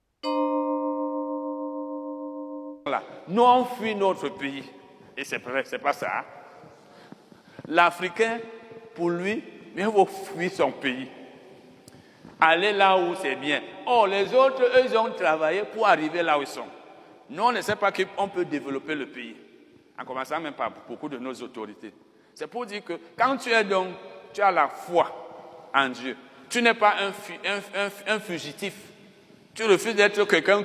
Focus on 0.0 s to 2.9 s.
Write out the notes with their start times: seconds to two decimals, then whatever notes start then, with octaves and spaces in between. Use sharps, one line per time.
0.23 D4 C5 D#5 A#5 C6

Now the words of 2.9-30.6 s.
là. Nous, on fuit notre pays. Et c'est pas ça. Hein. L'Africain, pour lui, il faut fuir son pays. Aller là où c'est bien. Oh, les autres, eux, ils ont travaillé pour arriver là où ils sont. Nous, on ne sait pas qu'on peut développer le pays. En commençant même par beaucoup de nos autorités. C'est pour dire que quand tu es donc, tu as la foi en Dieu. Tu n'es pas un, un fugitif. Tu refuses d'être quelqu'un